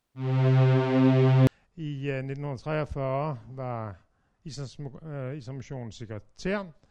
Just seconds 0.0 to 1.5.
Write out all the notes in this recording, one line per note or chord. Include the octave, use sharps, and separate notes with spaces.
C3